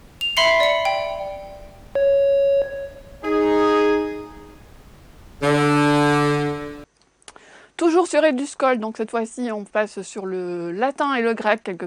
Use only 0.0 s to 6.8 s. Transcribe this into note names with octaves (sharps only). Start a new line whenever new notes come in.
F7
E5 B5 C6 C7 C#7
D5 C#7
G5
C#5
D#4 G#4
D3